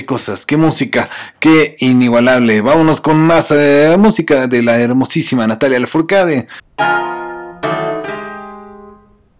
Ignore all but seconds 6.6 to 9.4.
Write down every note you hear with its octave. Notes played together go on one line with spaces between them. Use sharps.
F3 B3 F4 D#5 G#5 A#5
D#3 E3 F#3 A3 D#4
G#3 G4